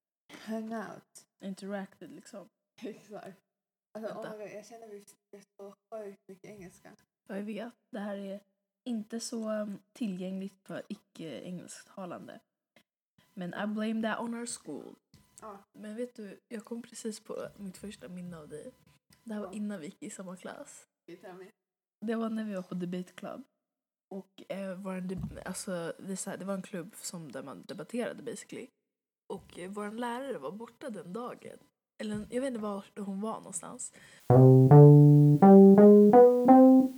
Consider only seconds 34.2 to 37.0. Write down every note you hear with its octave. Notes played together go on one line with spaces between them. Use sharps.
B2
C3
D3
G3
G#3
B3
C4